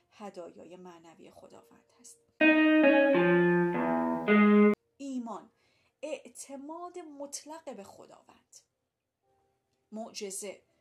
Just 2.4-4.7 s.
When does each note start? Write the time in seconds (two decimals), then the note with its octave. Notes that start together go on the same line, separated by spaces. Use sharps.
2.41 D#4
2.83 C#4
3.15 F3
3.74 E2
4.28 G#3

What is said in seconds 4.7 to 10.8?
ایمان اعتماد مطلق به خداوند. معجزه